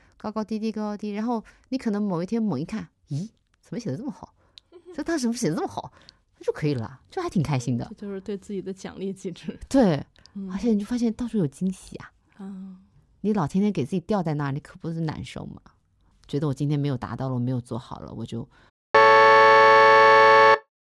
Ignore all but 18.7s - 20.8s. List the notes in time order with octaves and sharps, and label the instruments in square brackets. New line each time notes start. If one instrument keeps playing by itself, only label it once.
[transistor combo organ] A4 C#5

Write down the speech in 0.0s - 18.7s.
高高低低，高高低。然后你可能某一天猛一看，咦，怎么写的这么好？这他怎么写的这么好？就可以了，就还挺开心的这。就是对自己的奖励机制对， 嗯而且你就发现到处有惊喜啊！啊。你老天天给自己吊在那里，可不是难受吗？觉得我今天没有达到了，我没有做好了，我就